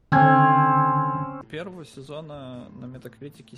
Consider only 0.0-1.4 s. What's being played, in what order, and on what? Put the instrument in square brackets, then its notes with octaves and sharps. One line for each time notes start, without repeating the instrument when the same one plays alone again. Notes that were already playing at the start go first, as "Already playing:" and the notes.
[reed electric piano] D3 G#6 [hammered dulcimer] C4 C#4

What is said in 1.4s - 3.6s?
первого сезона на метакритике